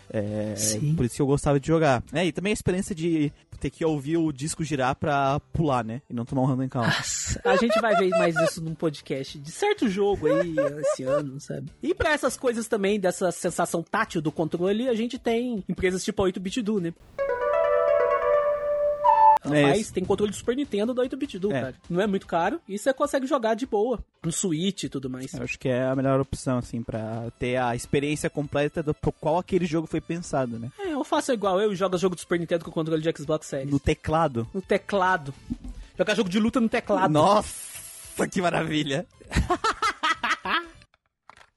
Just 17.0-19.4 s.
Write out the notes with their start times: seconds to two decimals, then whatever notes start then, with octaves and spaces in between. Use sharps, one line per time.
17.19 C#5
17.29 B4
17.41 D5
17.53 E5
17.64 D5
17.77 D5
17.88 C#5
18.00 B4
18.11 C#5
18.22 D5
18.33 D5
19.04 B5
19.08 A5